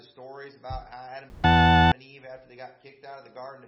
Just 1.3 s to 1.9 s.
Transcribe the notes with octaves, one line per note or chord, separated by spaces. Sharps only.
E2 F#5 A5